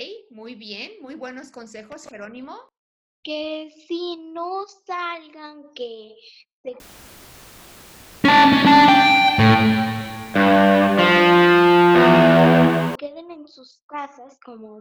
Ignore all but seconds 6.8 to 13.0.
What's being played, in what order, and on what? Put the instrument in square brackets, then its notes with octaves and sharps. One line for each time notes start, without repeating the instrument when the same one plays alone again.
[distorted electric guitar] C#4 A5
C#4
D4 A5
G5
A2
[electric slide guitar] G2
F3
E2